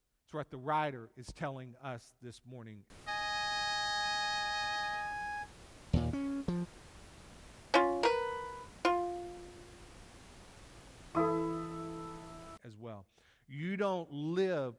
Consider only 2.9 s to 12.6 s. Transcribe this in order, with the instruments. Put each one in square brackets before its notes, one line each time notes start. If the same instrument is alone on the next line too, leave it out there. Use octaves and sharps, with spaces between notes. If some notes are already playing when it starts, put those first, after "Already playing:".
[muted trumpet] D#5 [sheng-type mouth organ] G#5
[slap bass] D#2 A#2
C#4
F3
[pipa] C#4 F4
A#4 B4
F4
[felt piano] E3 A4 [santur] E4 D#6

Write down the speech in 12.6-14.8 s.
as well. You don't live